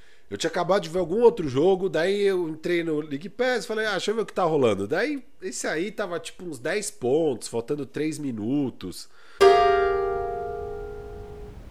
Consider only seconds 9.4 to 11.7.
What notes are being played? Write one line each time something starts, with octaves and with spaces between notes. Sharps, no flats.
G4 G#4 A#4 F5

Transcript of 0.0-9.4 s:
eu tinha acabado de ver algum outro jogo, daí eu entrei no League Pass e falei, ah, deixa eu ver o que tá rolando. Daí esse aí tava tipo uns 10 pontos, faltando 3 minutos.